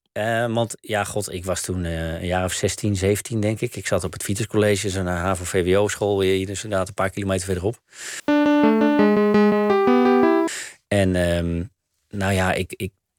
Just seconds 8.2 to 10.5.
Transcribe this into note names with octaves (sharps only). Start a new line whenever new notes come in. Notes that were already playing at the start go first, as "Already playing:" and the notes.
D4
D4
A3
D4
G#3
G#3
G#3
G#3
G4
B3
G4
E4